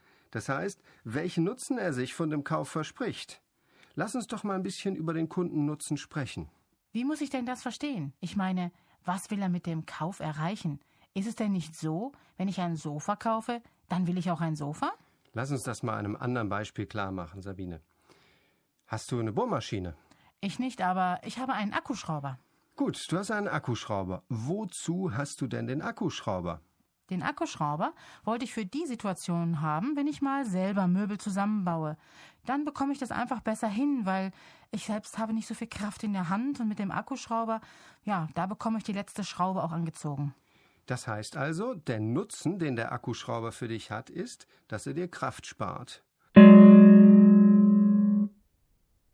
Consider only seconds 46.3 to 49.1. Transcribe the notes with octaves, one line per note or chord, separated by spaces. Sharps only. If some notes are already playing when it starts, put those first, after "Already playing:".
F#3 G#3 D5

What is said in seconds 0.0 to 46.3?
Das heißt, welchen Nutzen er sich von dem Kauf verspricht. Lass uns doch mal ein bisschen über den Kundennutzen sprechen. Wie muss ich denn das verstehen? Ich meine, was will er mit dem Kauf erreichen? Ist es denn nicht so, wenn ich ein Sofa kaufe, dann will ich auch ein Sofa? Lass uns das mal einem anderen Beispiel klar machen, Sabine. Hast du eine Bohrmaschine? Ich nicht, aber ich habe einen Akkuschrauber. Gut, du hast einen Akkuschrauber. Wozu hast du denn den Akkuschrauber? Den Akkuschrauber wollte ich für die Situation haben, wenn ich mal selber Möbel zusammenbaue. Dann bekomme ich das einfach besser hin, weil ich selbst habe nicht so viel Kraft in der Hand und mit dem Akkuschrauber, ja, da bekomme ich die letzte Schraube auch angezogen. Das heißt also, der Nutzen, den der Akkuschrauber für dich hat, ist, dass er dir Kraft spart.